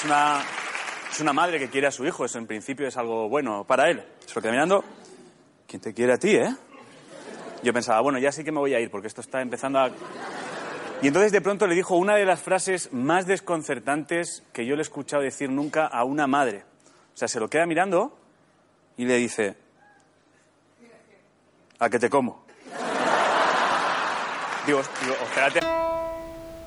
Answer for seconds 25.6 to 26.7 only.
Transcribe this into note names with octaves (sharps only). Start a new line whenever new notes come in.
E4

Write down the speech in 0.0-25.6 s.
una, es una madre que quiere a su hijo, eso en principio es algo bueno para él. Se lo queda mirando, ¿quién te quiere a ti, eh? Yo pensaba, bueno, ya sí que me voy a ir, porque esto está empezando a... Y entonces de pronto le dijo una de las frases más desconcertantes que yo le he escuchado decir nunca a una madre. O sea, se lo queda mirando y le dice, ¿a qué te como? Digo, espérate,